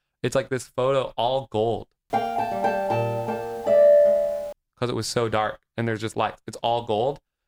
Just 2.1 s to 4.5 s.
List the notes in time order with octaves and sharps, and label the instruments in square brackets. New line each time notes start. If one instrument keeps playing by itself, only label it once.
[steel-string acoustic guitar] A#3 F5 G5
G5 A5
G3
G5 A5
A#2 G5 A5
A#3 G5 A5
G#3 D5 E5
G#3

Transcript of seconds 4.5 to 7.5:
because it was so dark, and there's just lights. It's all gold.